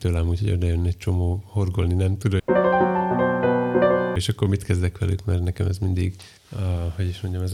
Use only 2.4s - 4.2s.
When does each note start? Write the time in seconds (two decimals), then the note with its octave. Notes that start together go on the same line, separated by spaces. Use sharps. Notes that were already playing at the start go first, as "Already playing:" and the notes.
2.48 F#3 C5
2.55 D5
2.64 C5
2.72 G5
2.80 F#3
2.95 A5
3.11 B2
3.19 C5
3.43 B2 B4
3.74 F#3 C5
3.82 D5
3.90 C5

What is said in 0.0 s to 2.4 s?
tőlem, úgyhogy oda jön egy csomó horgolni nem tudom,